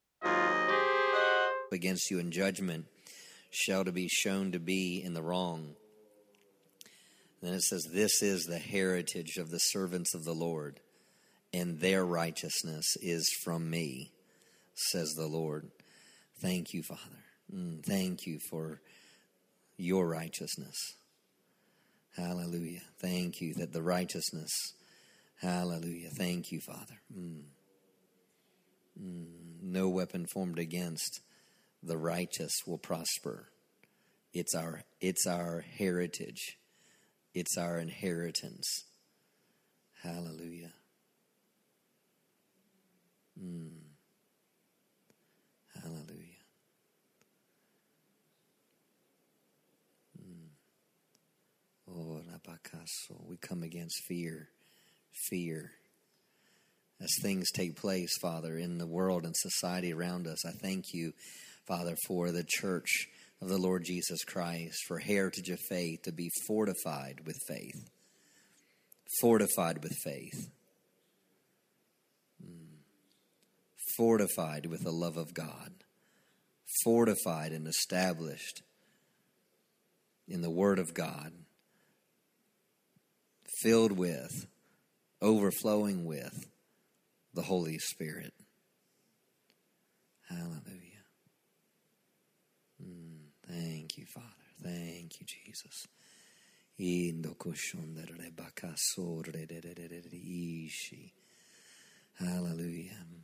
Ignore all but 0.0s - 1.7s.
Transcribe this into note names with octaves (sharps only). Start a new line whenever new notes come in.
D#2 G#2 F#3 F4 D#5
G4 G#4 C5
F#4 D#5 F#5